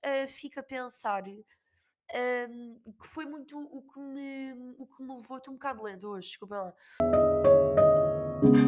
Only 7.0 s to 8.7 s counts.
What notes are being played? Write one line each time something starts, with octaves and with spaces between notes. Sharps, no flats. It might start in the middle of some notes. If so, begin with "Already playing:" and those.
Already playing: E2 E5
D#5
C#5
D#5
C#3 G#3 B3